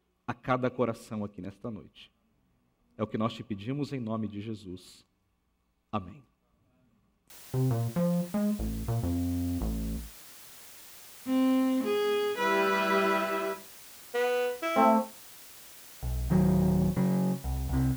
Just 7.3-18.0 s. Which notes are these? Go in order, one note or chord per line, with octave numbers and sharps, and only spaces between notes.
C3
A#2
F3
G#3
A1
A#2
F2
A1
C4
G#4
G3 E4 B4 E5
B3
E4
A3 C4
B1
D1 D#3 F#3
C#3 F#3
C2
C2 C3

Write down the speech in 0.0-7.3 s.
a cada coração aqui nesta noite. É o que nós te pedimos em nome de Jesus. Amém.